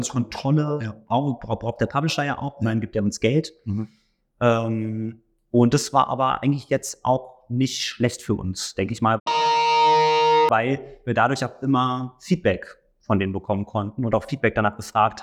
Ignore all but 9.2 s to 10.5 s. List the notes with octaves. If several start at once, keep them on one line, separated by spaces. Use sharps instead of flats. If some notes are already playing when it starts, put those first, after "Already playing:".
D#4 A#4